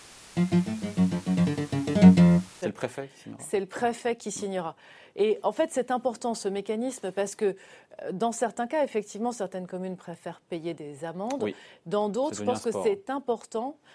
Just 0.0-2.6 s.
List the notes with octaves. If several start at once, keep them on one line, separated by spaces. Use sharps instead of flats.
F3 F4
F3 F4
A2 A3
G#2 G#3
F#2 F#3
F2 F3
F#2 F#3
F2 F3
D3
D3
C#3
D3
G#3
F#2 F#3
F2 F3